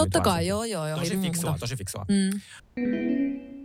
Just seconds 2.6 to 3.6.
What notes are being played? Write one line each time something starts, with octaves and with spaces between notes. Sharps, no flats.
B3
G#3
E4
B3
C#4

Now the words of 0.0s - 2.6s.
Totta kai, joo, joo, joo, Tosi fiksua, muuta. tosi fiksua. Mm.